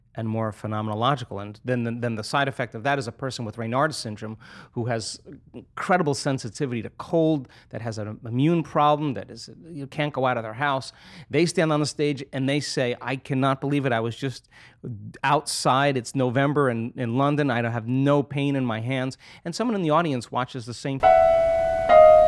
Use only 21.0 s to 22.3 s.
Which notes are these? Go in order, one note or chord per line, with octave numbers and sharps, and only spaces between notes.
E5 F#5
D#5 F5